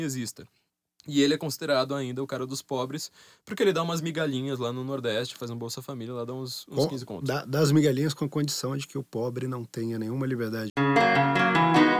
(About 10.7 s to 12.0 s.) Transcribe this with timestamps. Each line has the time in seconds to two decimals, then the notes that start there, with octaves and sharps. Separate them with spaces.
10.77 C#3
10.96 F#3 A#3
11.15 C#3
11.35 F#3 A#3
11.55 E3
11.74 G#3 B3 D#4 F#4